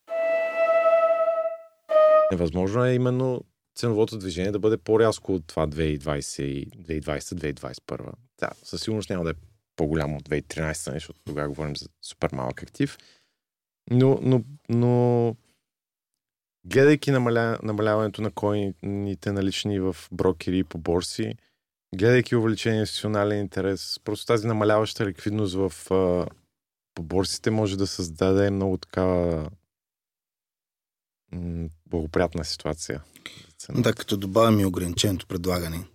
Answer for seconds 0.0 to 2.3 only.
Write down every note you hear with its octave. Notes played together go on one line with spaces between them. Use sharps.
E5
D#5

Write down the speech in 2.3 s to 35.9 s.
е възможна, е именно ценовото движение да бъде по-рязко от това 2020-2021. Да, със сигурност няма да е по-голямо от 2013, нали, защото тогава говорим за супер малък актив. Но, но, но гледайки намаля, намаляването на койните налични в брокери и по борси, гледайки увеличение институционален интерес, просто тази намаляваща ликвидност в по борсите може да създаде много такава благоприятна ситуация. Да, като добавяме и ограниченото предлагане,